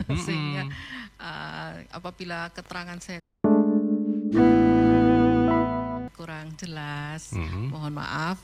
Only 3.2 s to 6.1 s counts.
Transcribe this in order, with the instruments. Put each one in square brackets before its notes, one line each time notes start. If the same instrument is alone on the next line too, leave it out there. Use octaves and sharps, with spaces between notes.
[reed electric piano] G#3 A3 D4
[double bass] A1 B3 [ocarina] E4
[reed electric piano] E5 B5